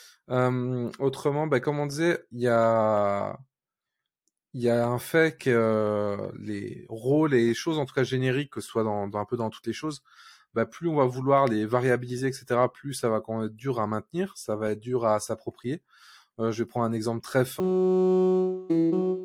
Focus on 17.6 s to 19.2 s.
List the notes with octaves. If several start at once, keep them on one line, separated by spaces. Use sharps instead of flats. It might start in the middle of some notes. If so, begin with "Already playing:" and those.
Already playing: F#3
E3
F#3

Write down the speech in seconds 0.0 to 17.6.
Euh, autrement, bah, comme on disait, il y a il y a un fait que euh, les rôles et choses, en tout cas génériques, que ce soit dans, un peu dans toutes les choses, bah, plus on va vouloir les variabiliser, etc., plus ça va quand même être dur à maintenir, ça va être dur à s'approprier. Euh, je vais prendre un exemple très